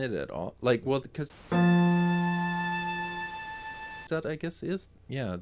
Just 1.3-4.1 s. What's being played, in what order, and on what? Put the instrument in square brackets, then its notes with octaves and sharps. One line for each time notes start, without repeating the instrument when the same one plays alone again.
[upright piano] F3 [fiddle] A5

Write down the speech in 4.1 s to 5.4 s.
that I guess is yeah,